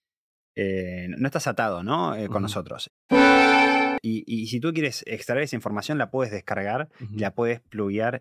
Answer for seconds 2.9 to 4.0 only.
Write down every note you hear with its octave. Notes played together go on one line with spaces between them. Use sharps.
B3 C#4 A4 B4 G5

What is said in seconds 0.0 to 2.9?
eh, no estás atado ¿no? Con nosotros.